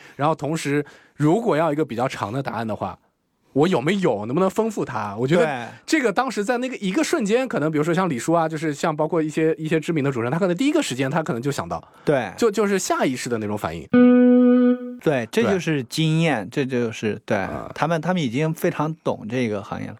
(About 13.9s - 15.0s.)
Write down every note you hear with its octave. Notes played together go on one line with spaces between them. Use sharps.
B3